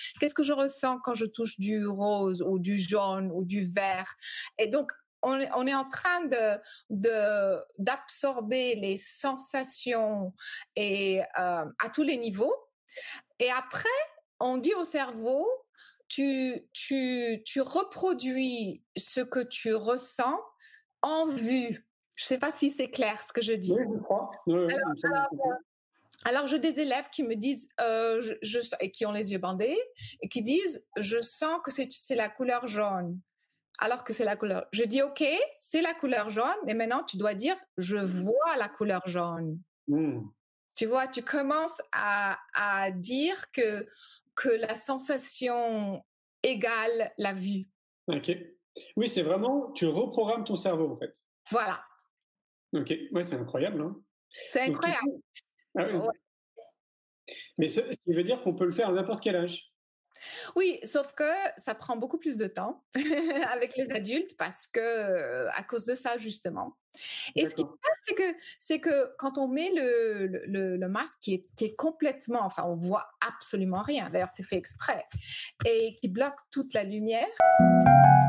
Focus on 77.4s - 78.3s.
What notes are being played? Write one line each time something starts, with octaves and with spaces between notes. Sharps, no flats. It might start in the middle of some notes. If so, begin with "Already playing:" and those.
Already playing: E5 F#5
F3 G#3 B3
C#3 F5 G5
F#5 G#5